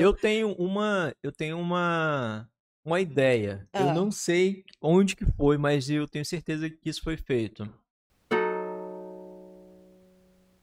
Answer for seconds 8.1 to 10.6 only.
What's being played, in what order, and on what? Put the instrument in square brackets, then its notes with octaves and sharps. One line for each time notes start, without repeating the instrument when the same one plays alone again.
[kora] F#3 D#4 A4 F#5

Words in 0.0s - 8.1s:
Eu tenho uma, eu tenho uma uma ideia. Ah. Eu não sei onde que foi, mas eu tenho certeza que isso foi feito.